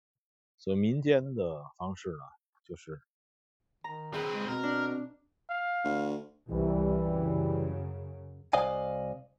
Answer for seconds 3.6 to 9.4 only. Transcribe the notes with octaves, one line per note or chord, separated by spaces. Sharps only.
D#3 A#5
C4 G#4 B4
G#3
B2 C4 A#4
D4
F5
D2
C2 E3 G3
F#2 C#3
C2 C5 D5 D#5 F5 G#5